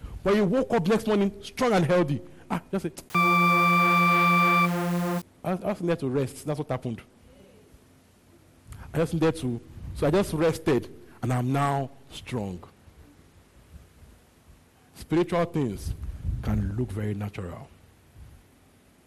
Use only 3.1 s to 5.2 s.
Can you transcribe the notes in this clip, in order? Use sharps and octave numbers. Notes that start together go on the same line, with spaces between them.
F3 D6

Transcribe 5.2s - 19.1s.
I just needed to rest. That's what happened. I just needed to, so I just rested and I'm now strong. Spiritual things can look very natural.